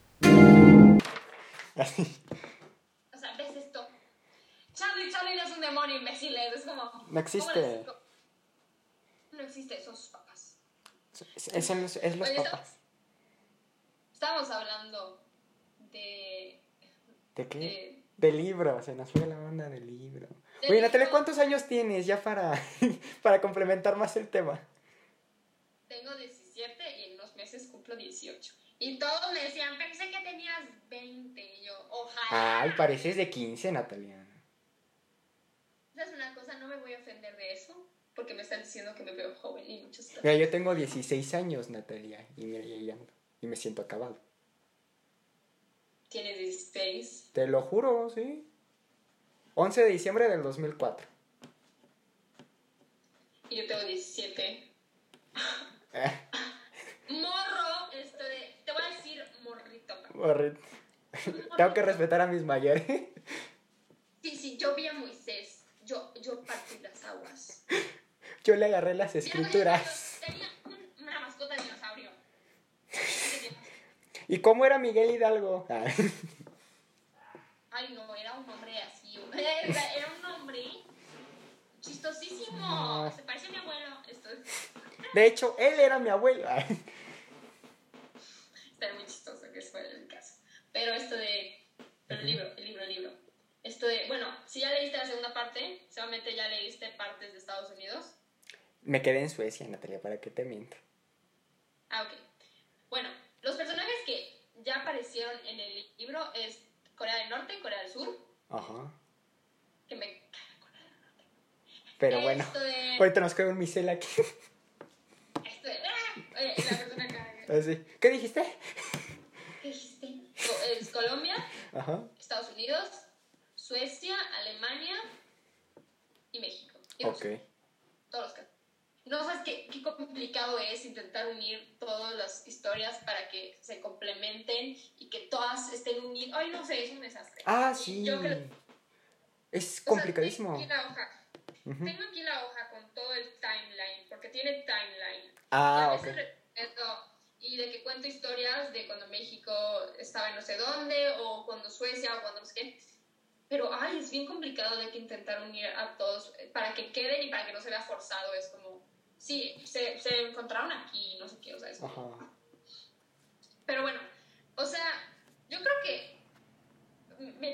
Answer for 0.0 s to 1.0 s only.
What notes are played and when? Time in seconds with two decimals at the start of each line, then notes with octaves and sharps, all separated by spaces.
0.23 F#1 G2 D#3 G#3 F4
0.60 E1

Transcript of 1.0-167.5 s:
Así. O sea, ¿ves esto? Charlie, Charlie no es un demonio, imbéciles. Es como. No existe. Existe, son sus papás. Es, es, es- es los papás. Estábamos hablando de. ¿De qué? de De libro, se nos fue la onda del libro. De Oye, Natalia. ¿cuántos años tienes ya para, para complementar más el tema? tengo 17 y en unos meses cumplo 18. Y todos me decían, pensé que tenías 20. Y yo, ojalá. Ay, pareces de 15, Natalia. ¿Sabes una cosa? No me voy a ofender de eso. Porque me están diciendo que me veo joven y muchas cosas. Mira, yo tengo 16 años, Natalia, y mira, ando. Y me siento acabado. Tienes 16. Te lo juro, sí. 11 de diciembre del 2004. Y yo tengo 17. Eh, Morro, esto de. Te voy a decir morrito. borre- Tengo que respetar a mis mayores. Sí, sí, yo vi a Moisés. Yo, yo partí las aguas. Yo le agarré las escrituras. Tenía un- una mascota de dinosaurio. ¿Y cómo era Miguel Hidalgo? Ah, Ay, no, era un hombre así. Era, era un hombre chistosísimo. No. Se parece a mi abuelo. Esto es- De hecho, él era mi abuelo. Ah, Está muy chistoso que fuera el caso. Pero esto de. Pero el libro, el libro, el libro. Esto de. Bueno, si ya leíste la segunda parte, seguramente ya leíste partes de Estados Unidos. Me quedé en Suecia, Natalia, ¿para qué te miento? Ah, ok. Bueno, los personajes que ya aparecieron en el libro es Corea del Norte, Corea del Sur, Ajá. que me Corea del Norte. Pero bueno, de- ahorita nos queda un misel aquí. Esto de, ¡ah! Oye, la persona que... Así. ¿Qué dijiste? ¿Qué dijiste? Es Colombia, Ajá. Estados Unidos, Suecia, Alemania y México. Y Ok. Rusia. Todos los. No sabes qué, qué complicado es intentar unir todas las historias para que se complementen y que todas estén unidas. Ay, no sé, es un desastre. Ah, Y sí. yo creo- Es O sea, complicadísimo. tengo aquí la hoja. Tengo aquí la hoja con todo el timeline, porque tiene timeline. Y Ah, a ok. veces recuerdo- y de que cuento historias de cuando México estaba en no sé dónde, o cuando Suecia, o cuando no sé qué. Pero, ay, es bien complicado de que intentar unir a todos eh, para que queden y para que no se vea forzado. Es como, sí, se, se encontraron aquí, no sé qué, o sea, es como- Ajá. Pero bueno, o sea, yo creo que mi